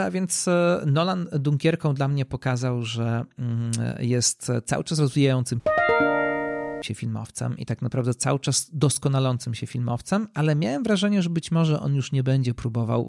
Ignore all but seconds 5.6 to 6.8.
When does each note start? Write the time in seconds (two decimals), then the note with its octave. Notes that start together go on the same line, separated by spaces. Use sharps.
5.66 D#5
5.78 F5
5.89 A#4
6.00 D4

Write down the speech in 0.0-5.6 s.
a więc e, Nolan Dunkierką dla mnie pokazał, że mm, jest cały czas rozwijającym